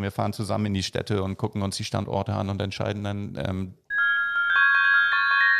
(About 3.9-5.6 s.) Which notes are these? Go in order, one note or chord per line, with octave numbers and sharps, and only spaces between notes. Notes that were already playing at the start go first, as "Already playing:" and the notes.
Already playing: G#6
F6
F6
F6
G6
C#6 G#6
C#6 G6
G#6
F6
C#6 A6
C#6
A#6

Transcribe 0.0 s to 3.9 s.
Wir fahren zusammen in die Städte und gucken uns die Standorte an und entscheiden dann ähm,